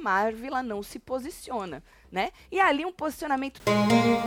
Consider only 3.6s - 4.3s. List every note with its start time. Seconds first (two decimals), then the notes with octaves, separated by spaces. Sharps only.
3.67 G#3
3.90 A#3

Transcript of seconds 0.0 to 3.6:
Marvila não se posiciona, né? E ali um posicionamento